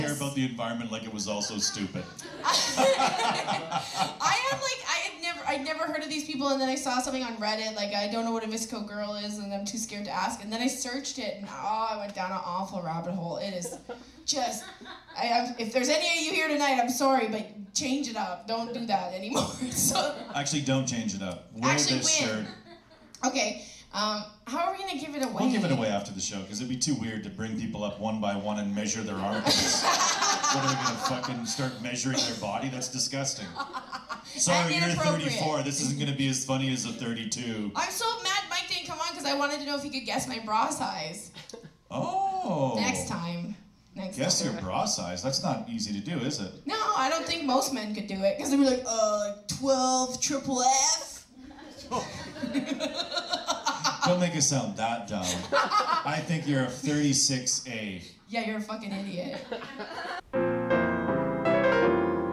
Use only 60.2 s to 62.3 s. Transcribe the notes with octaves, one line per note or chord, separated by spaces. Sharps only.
A#2 F3 C4
F2 E3 A#3 C5
C#3 E3 G3 C4
C3 E3 G3 C4 E5
C#5
C5
A#4
F2 E3 G3 A#3 C#4 F4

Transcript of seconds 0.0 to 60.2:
care about the environment like it was also stupid. I am like I had never I'd never heard of these people, and then I saw something on Reddit like I don't know what a VSCO girl is, and I'm too scared to ask. And then I searched it, and oh, I went down an awful rabbit hole. It is just I, I'm, if there's any of you here tonight, I'm sorry, but change it up. Don't do that anymore. so Actually, don't change it up. Wear Actually, this win. shirt. okay, um, how are we gonna give it away? We'll give it away after the show because it'd be too weird to bring people up one by one and measure their armpits. What are we gonna fucking start measuring their body? That's disgusting. Sorry, you're 34. This isn't gonna be as funny as a 32. I'm so mad didn't come on because I wanted to know if you could guess my bra size. Oh. Next time. Next time. Guess time. your bra size. That's not easy to do, is it? No, I don't think most men could do it because they'd be like, uh, 12 triple F. Don't make it sound that dumb. I think you're a 36A. Yeah, you're a fucking idiot.